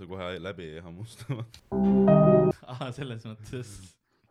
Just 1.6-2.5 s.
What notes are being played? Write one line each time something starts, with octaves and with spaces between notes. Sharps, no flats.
C2
C3
D#3 D#5
F#3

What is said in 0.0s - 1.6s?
sa kohe läbi ei hammusta.